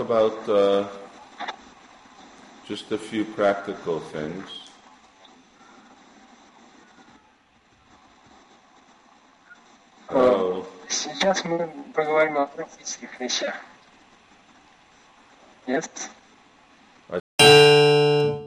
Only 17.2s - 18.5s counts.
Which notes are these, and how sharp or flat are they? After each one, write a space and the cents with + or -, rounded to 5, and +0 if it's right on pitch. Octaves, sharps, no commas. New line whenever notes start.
D3 +0 G5 +15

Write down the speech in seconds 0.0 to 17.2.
about uh, just a few practical things. Uh, Сейчас мы поговорим о практических вещах. Yes? I